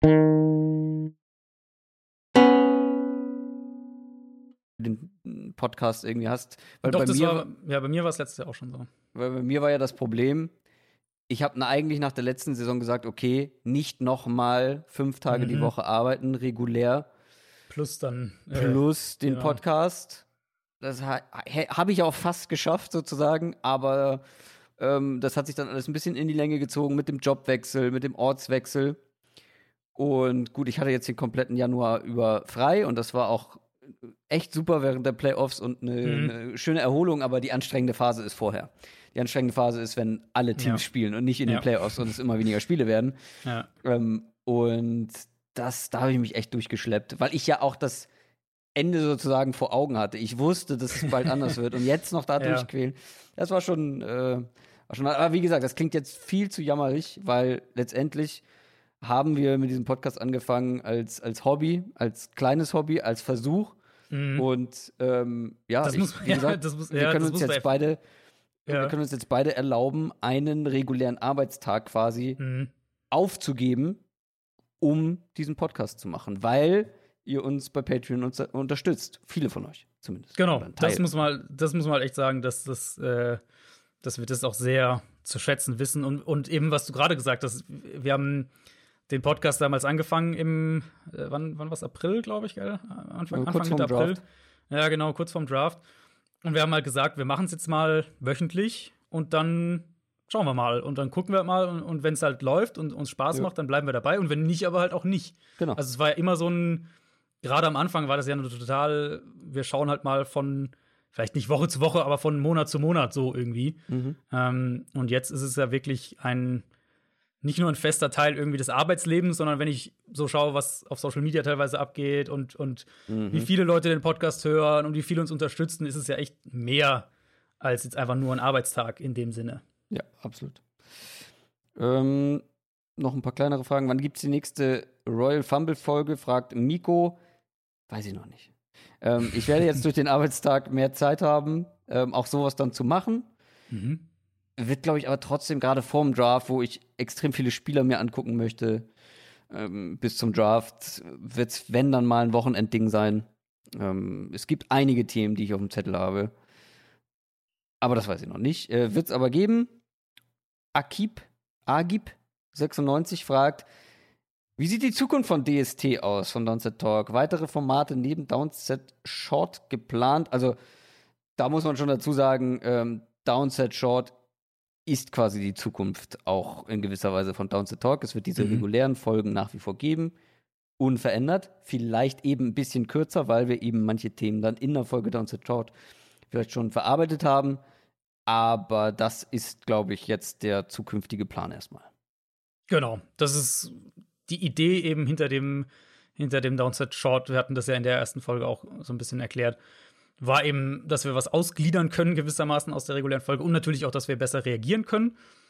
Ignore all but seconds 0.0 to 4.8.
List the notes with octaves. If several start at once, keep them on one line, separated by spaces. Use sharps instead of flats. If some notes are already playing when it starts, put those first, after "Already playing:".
D#3
B3 C#4